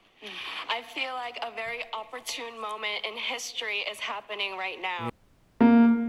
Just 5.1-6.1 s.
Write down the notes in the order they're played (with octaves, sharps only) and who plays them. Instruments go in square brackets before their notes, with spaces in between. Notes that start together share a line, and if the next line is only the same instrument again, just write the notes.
[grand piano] A#3